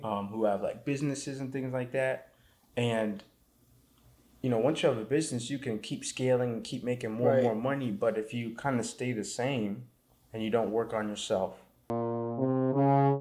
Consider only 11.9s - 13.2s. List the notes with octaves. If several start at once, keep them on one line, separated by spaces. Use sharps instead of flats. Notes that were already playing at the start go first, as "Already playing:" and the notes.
Already playing: A#2
C3
C#3